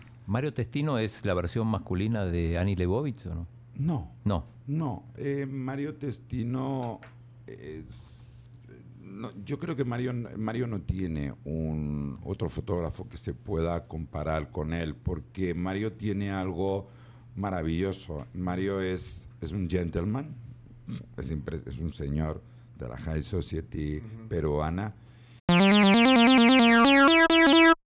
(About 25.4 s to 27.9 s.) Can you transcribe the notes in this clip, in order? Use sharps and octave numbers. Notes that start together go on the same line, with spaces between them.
F3
G3
G#3
G3
A#3
C4
A#3
C4
A#3
C4
A#3
C#4
E4
E4
C#4
E4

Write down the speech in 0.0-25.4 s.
¿Mario Testino es la versión masculina de Annie Leibovitz o no? No, No. No, eh, Mario Testino, eh, no, yo creo que Mario, Mario no tiene un otro fotógrafo que se pueda comparar con él, porque Mario tiene algo maravilloso. Mario es, es un gentleman, es, es un señor de la High Society peruana